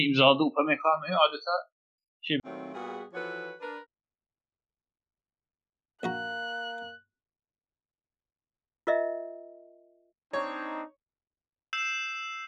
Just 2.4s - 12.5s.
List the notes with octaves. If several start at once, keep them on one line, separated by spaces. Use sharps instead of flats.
A#2 D#3 F#3 A3 C4
A#2 G3 B3 F#4 G#4
E3 F3 F#4 A4 B4 C#5
D4 A#4 B4
A#1 A#3 F#4 A#5 F#6
F4 A#4 D#5 E5
C4 D4 D#4 C#5
E6 G6 C7 E7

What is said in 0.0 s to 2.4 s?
imzaladığı Upamecano'yu adeta şey